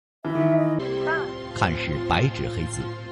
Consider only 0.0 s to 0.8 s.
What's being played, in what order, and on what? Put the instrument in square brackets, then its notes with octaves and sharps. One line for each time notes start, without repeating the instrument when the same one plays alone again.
[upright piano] E3 [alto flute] E5
[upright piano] D#3
[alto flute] D#5